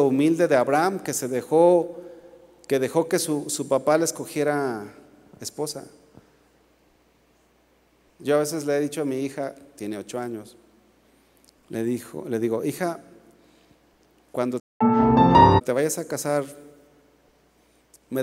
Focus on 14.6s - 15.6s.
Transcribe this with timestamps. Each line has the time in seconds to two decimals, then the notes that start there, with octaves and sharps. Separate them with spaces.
14.80 A#2 A4
14.99 C2
15.17 F3 A5
15.35 G2 A#5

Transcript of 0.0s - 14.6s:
humilde de Abraham que se dejó que dejó que su, papá le escogiera esposa. Yo a veces le he dicho a mi hija, tiene ocho años, le, dijo, le digo, hija, cuando